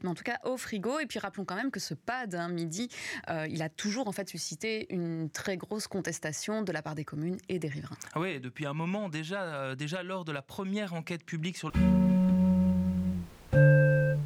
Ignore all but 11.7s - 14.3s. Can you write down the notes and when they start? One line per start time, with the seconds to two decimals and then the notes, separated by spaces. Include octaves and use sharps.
11.74 D#2 F#3
12.29 F2
13.53 D3 C5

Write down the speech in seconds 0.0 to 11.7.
mais en tout cas au frigo. Et puis rappelons quand même que ce pad hein, midi, euh, il a toujours en fait suscité une très grosse contestation de la part des communes et des riverains. Ah oui, depuis un moment déjà, euh, déjà lors de la première enquête publique sur